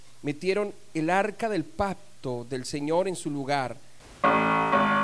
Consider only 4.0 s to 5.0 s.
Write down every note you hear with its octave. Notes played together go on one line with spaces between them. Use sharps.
A1
G#1